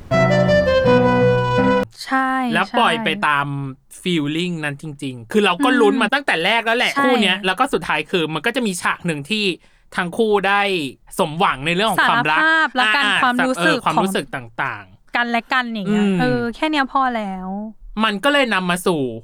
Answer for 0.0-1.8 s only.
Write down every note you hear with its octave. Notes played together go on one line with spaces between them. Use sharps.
C3 F#3 E5
D5
E2 D5
C5
B2 F#3 B3 B4
B4
B2
G3 C4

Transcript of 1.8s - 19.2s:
ใช่ๆแล้วใช่ปล่อยไปตามฟีลลิ่งนั้นจริง ๆ คือเราก็ลุ้นมาตั้งแต่แรกแล้วแหละใช่คู่เนี้ยแล้วก็สุดท้ายคือมันก็จะมีฉากหนึ่งที่ทั้งคู่ได้สมหวังในเรื่องของความรักสารภาพและกันอ่ความรู้สึกเออความของรู้สึกต่างกันและกันอย่างเงี้ยอืมเออแค่เนี้ยพอแล้วๆ มันก็เลยนำมาสู่